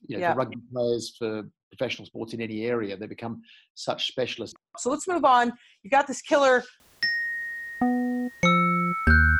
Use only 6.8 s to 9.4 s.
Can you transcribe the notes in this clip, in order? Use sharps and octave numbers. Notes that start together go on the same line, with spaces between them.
A#6
B3
F3 E6 C#7
D#2 F#6 G6